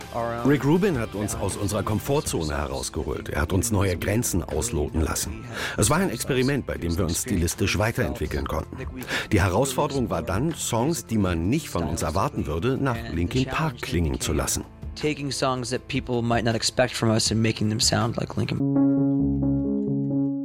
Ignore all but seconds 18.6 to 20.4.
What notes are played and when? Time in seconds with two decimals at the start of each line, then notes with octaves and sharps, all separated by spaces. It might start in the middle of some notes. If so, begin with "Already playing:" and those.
Already playing: C#3
18.75 C#4
18.97 C#3
19.19 C#2
19.42 C#4
19.64 G#3
19.87 C#3
20.10 C#4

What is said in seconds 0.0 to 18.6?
Rick Rubin hat uns aus unserer Komfortzone herausgeholt. Er hat uns neue Grenzen ausloten lassen. Es war ein Experiment, bei dem wir uns stilistisch weiterentwickeln konnten. Die Herausforderung war dann, Songs, die man nicht von uns erwarten würde, nach Linkin Park klingen zu lassen taking songs that people might not expect from us and making them sound like Linkin